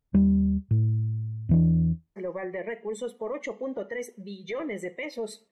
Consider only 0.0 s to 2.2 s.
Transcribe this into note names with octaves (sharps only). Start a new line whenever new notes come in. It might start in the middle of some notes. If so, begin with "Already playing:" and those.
D#2 G3
A2
E2 E3 D4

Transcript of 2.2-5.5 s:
global de recursos por 8.3 billones de pesos.